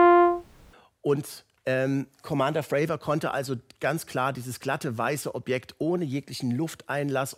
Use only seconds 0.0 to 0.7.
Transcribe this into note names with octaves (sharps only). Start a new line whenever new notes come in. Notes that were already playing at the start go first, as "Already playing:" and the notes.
Already playing: F4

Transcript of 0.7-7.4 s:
und ähm, Commander Fravor konnte also ganz klar dieses glatte weiße Objekt ohne jeglichen Lufteinlass,